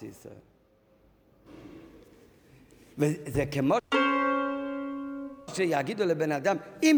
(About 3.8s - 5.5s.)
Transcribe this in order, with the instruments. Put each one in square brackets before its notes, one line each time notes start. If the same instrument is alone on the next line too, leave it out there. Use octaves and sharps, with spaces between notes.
[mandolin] C#4 C5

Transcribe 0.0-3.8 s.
ישראל. וזה כמו